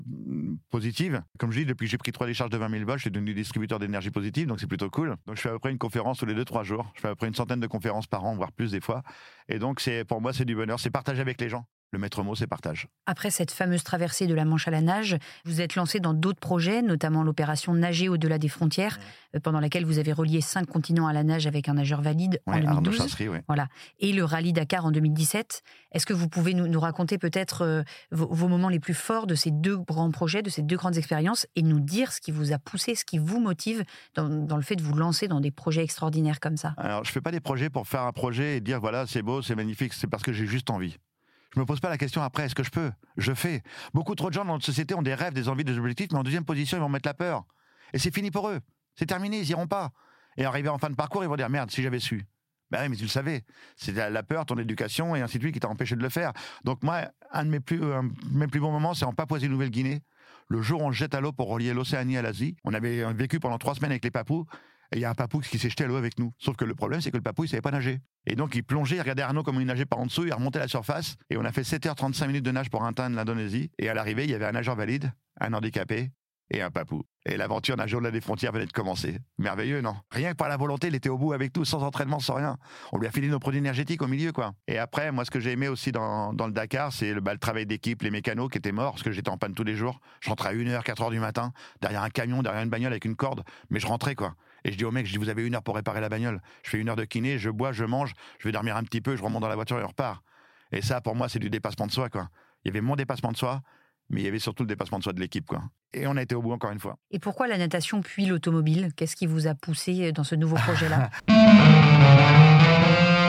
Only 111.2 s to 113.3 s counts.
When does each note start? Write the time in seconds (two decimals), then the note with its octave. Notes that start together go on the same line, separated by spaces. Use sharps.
111.29 A3
111.47 G#3
111.59 D3
111.65 D#3
111.82 D3
112.00 C#3
112.18 D3
112.35 D#3
112.59 E3
112.82 F3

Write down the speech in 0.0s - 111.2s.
positives. Comme je dis, depuis que j'ai pris trois décharges de 20 000 volts, je suis devenu distributeur d'énergie positive, donc c'est plutôt cool. Donc je fais à peu près une conférence tous les deux trois jours. Je fais à peu près une centaine de conférences par an, voire plus des fois. Et donc c'est pour moi c'est du bonheur, c'est partager avec les gens. Le maître mot, c'est partage. Après cette fameuse traversée de la Manche à la nage, vous êtes lancé dans d'autres projets, notamment l'opération Nager au-delà des frontières, euh, pendant laquelle vous avez relié cinq continents à la nage avec un nageur valide en Ouais, Arnaud 2012. Chasserie, ouais. Voilà. Et le rallye Dakar en 2017. Est-ce que vous pouvez nous, nous raconter peut-être euh, vos, vos moments les plus forts de ces deux grands projets, de ces deux grandes expériences, et nous dire ce qui vous a poussé, ce qui vous motive dans, dans le fait de vous lancer dans des projets extraordinaires comme ça? Alors, je fais pas des projets pour faire un projet et dire voilà, c'est beau, c'est magnifique. C'est parce que j'ai juste envie. Je me pose pas la question après, est-ce que je peux? Je fais. Beaucoup trop de gens dans notre société ont des rêves, des envies, des objectifs, mais en deuxième position, ils vont mettre la peur. Et c'est fini pour eux. C'est terminé, ils iront pas. Et arrivé en fin de parcours, ils vont dire merde, si j'avais su. Ben oui, mais tu le savais. C'est la peur, ton éducation et ainsi de suite qui t'a empêché de le faire. Donc moi, un de mes plus, mes plus bons moments, c'est en Papouasie-Nouvelle-Guinée. Le jour où on jette à l'eau pour relier l'Océanie à l'Asie. On avait vécu pendant trois semaines avec les papous. Et il y a un papou qui s'est jeté à l'eau avec nous. Sauf que le problème, c'est que le papou, il savait pas nager. Et donc, il plongeait, il regardait Arnaud comme il nageait par en dessous, il remontait à la surface. Et on a fait 7h35 minutes de nage pour atteindre l'Indonésie. Et à l'arrivée, il y avait un nageur valide, un handicapé et un papou. Et l'aventure nage au-delà des frontières venait de commencer. Merveilleux, non? Rien que par la volonté, il était au bout avec nous, sans entraînement, sans rien. On lui a filé nos produits énergétiques au milieu, quoi. Et après, moi, ce que j'ai aimé aussi dans, dans le Dakar, c'est le, bah, le travail d'équipe, les mécanos qui étaient morts, parce que j'étais en panne tous les jours. Je rentrais à 1h, 4h du matin, derrière un camion, derrière une bagnole avec une corde, mais je rentrais, quoi. Et je dis au mec, je dis, vous avez une heure pour réparer la bagnole. Je fais une heure de kiné, je bois, je mange, je vais dormir un petit peu, je remonte dans la voiture et on repart. Et ça, pour moi, c'est du dépassement de soi, quoi. Il y avait mon dépassement de soi, mais il y avait surtout le dépassement de soi de l'équipe, quoi. Et on a été au bout encore une fois. Et pourquoi la natation puis l'automobile? Qu'est-ce qui vous a poussé dans ce nouveau projet-là?